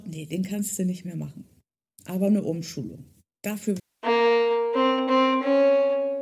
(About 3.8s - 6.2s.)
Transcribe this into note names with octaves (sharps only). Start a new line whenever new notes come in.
A#3
C4
C4
C#4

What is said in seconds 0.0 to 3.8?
nee, den kannst du nicht mehr machen. Aber eine Umschulung. Dafür